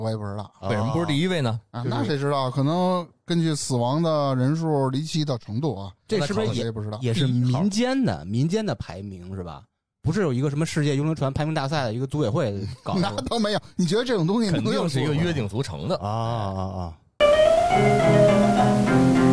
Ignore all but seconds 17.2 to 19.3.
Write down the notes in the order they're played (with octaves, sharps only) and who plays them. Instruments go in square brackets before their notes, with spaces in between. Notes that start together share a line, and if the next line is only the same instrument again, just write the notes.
[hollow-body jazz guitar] D5
D#5
E5
F5
D2 C3 G#3 F#5
F5
D2 C3 E3 G#3 E5
D#5
C2 B2 G#3 D5
F5
C2 B2 G#3 F#5
C#2 C3 F3
C3 F3